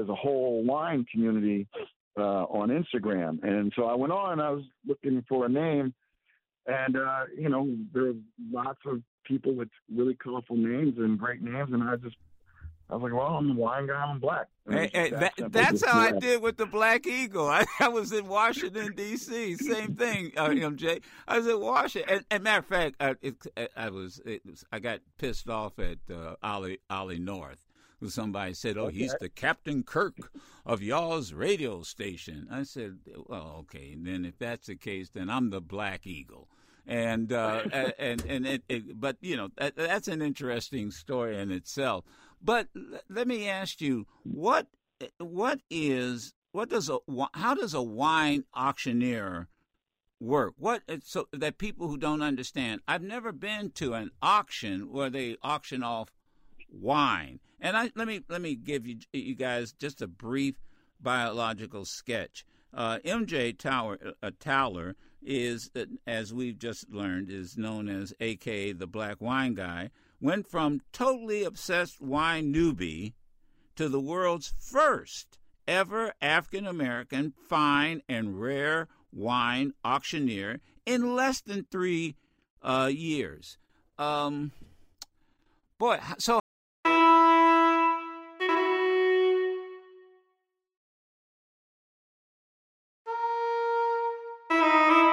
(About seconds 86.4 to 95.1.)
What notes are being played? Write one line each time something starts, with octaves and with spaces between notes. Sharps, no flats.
E4
F#4
E4
F#4
A#4
E4
D#4
E4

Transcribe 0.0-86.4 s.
there's a whole wine community uh, on Instagram, and so I went on. I was looking for a name, and uh, you know, there are lots of people with really colorful names and great names, and I just I was like, well, I'm a wine guy. I'm black. Hey, hey, that, that's how I did with the Black Eagle. I, I was in Washington D.C. Same thing, uh, MJ. I was in Washington. And, and matter of fact, I, it, I was, it was I got pissed off at uh, Ollie Ollie North. Who somebody said, "Oh, okay. he's the Captain Kirk of y'all's radio station." I said, "Well, okay. And then if that's the case, then I'm the Black Eagle." and uh, and and it, it, but you know that, that's an interesting story in itself. But let me ask you, what what is what does a how does a wine auctioneer work? What so that people who don't understand, I've never been to an auction where they auction off wine. And I let me let me give you you guys just a brief biological sketch. Uh, MJ Tower uh, Towler is, uh, as we've just learned, is known as AKA the Black Wine Guy went from totally obsessed wine newbie to the world's first ever African American fine and rare wine auctioneer in less than three uh, years. Um, boy, so